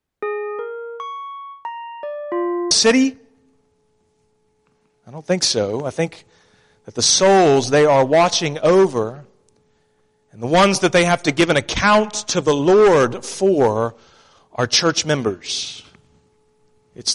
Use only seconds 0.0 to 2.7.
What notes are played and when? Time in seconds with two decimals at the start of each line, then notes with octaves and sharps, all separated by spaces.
0.22 G#4
0.59 A#4
1.00 C#6
1.65 A#5
2.03 D5
2.32 F4